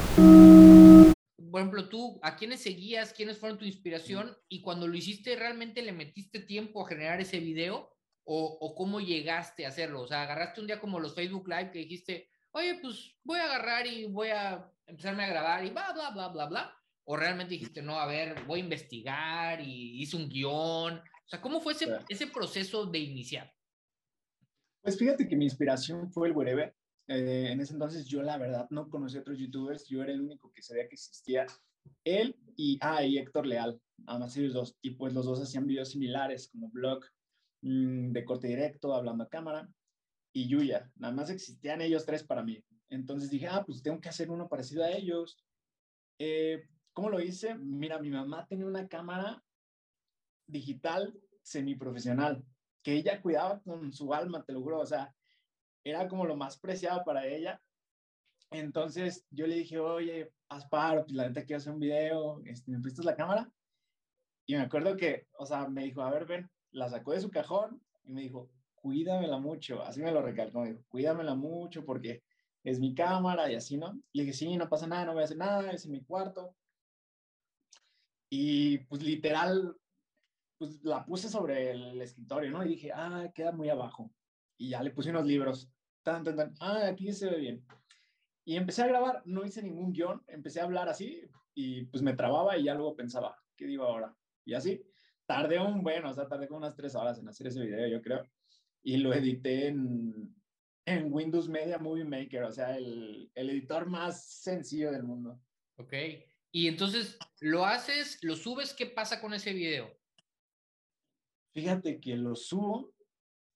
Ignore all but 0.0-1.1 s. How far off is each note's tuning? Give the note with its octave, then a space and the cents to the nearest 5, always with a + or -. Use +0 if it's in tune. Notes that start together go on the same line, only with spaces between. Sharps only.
F#3 +0 D#4 +40